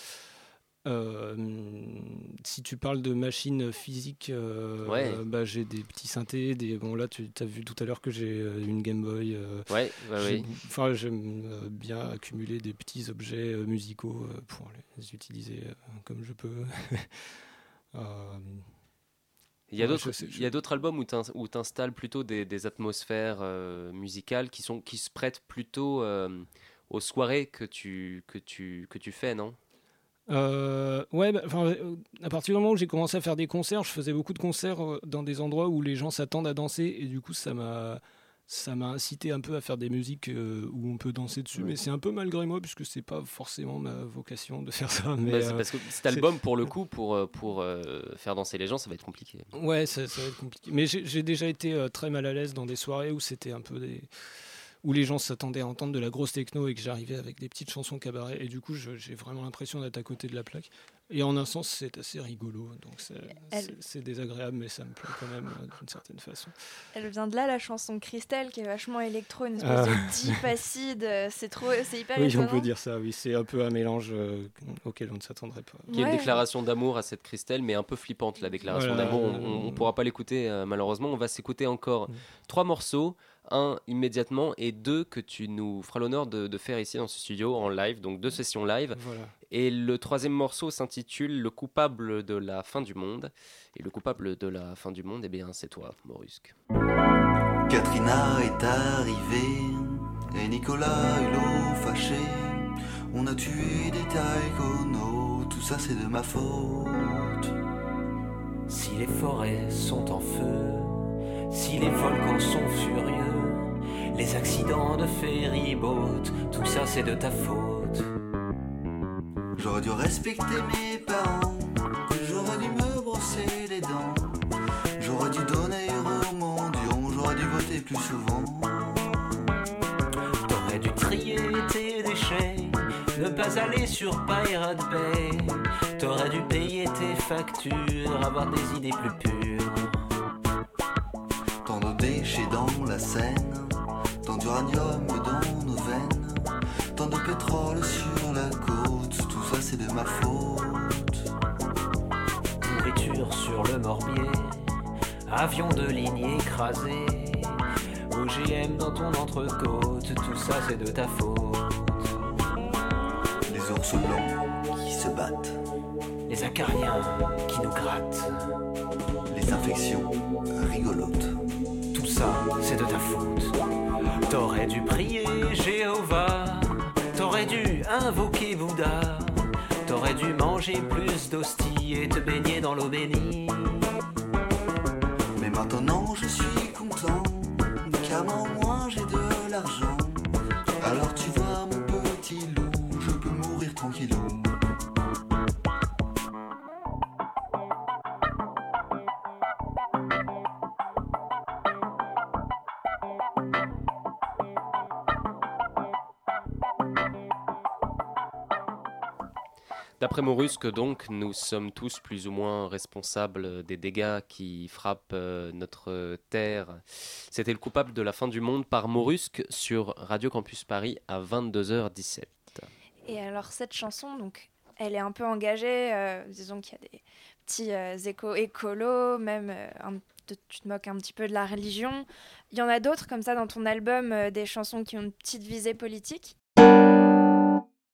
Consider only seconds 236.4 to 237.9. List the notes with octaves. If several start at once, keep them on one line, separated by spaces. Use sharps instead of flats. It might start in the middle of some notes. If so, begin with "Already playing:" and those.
G3 B3 D4 A#4 C#5 F#5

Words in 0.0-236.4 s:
Euh, si tu parles de machines physiques, euh, Ouais. bah, j'ai des petits synthés. Des, bon, là, tu as vu tout à l'heure que j'ai euh, une Game Boy. Ouais. Enfin, j'aime bien accumuler des petits objets musicaux pour les utiliser comme je peux. Il y a Ouais, d'autres, albums où tu installes plutôt des, des atmosphères euh, musicales qui, sont, qui se prêtent plutôt euh, aux soirées que tu, que tu, que tu fais, non? Euh, ouais, bah, euh, à partir du moment où j'ai commencé à faire des concerts, je faisais beaucoup de concerts euh, dans des endroits où les gens s'attendent à danser et du coup ça m'a ça m'a incité un peu à faire des musiques euh, où on peut danser dessus, mais c'est un peu malgré moi puisque c'est pas forcément ma vocation de faire ça. Mais Bah, c'est euh, parce que cet album, pour le coup, pour, pour euh, faire danser les gens, ça va être compliqué. Ouais, ça, ça va être compliqué. Mais j'ai j'ai déjà été très mal à l'aise dans des soirées où c'était un peu des où les gens s'attendaient à entendre de la grosse techno et que j'arrivais avec des petites chansons cabaret et du coup je- j'ai vraiment l'impression d'être à côté de la plaque et en un sens c'est assez rigolo donc c'est désagréable mais ça me plaît quand même euh, d'une certaine façon elle vient de là, la chanson Christelle, qui est vachement électro, une espèce Ah. de deep acide. euh, C'est trop, c'est hyper oui on peut dire ça oui c'est un peu un mélange euh, auquel on ne s'attendrait pas Qui est Ouais. une déclaration d'amour à cette Christelle, mais un peu flippante, la déclaration Voilà. d'amour. On ne pourra pas l'écouter, euh, malheureusement. On va s'écouter encore Mm. trois morceaux. Un immédiatement et deux que tu nous feras l'honneur de, de faire ici dans ce studio en live, donc deux sessions live. voilà Et le troisième morceau s'intitule Le coupable de la fin du monde. Et le coupable de la fin du monde, eh bien, c'est toi, Morusque. Katrina est arrivée et Nicolas est l'eau fâché. On a tué des taïkonos, tout ça c'est de ma faute. Si les forêts sont en feu, si les volcans sont furieux, les accidents de ferry-boat, tout ça c'est de ta faute. J'aurais dû respecter mes parents, j'aurais dû me brosser les dents, j'aurais dû donner au mendiant, j'aurais dû voter plus souvent. T'aurais dû trier tes déchets, ne pas aller sur Pirate Bay. T'aurais dû payer tes factures, avoir des idées plus pures. Déchets dans la Seine, tant d'uranium dans nos veines, tant de pétrole sur la côte, tout ça c'est de ma faute. Nourriture sur le morbier, avion de ligne écrasé, OGM dans ton entrecôte, tout ça c'est de ta faute. Les ours blancs qui se battent, Les acariens qui nous grattent, les infections rigolotes. C'est de ta faute. T'aurais dû prier Jéhovah, t'aurais dû invoquer Bouddha, t'aurais dû manger plus d'hosties et te baigner dans l'eau bénie. Mais maintenant je suis content, car au moins j'ai de D'après Morusque, donc, nous sommes tous plus ou moins responsables des dégâts qui frappent euh, notre terre. C'était le coupable de la fin du monde par Morusque sur Radio Campus Paris à 22h17. Et alors cette chanson, donc, elle est un peu engagée. euh, disons qu'il y a des petits euh, échos écolos, même tu te moques un petit peu de la religion. Il y en a d'autres comme ça dans ton album, des chansons qui ont une petite visée politique.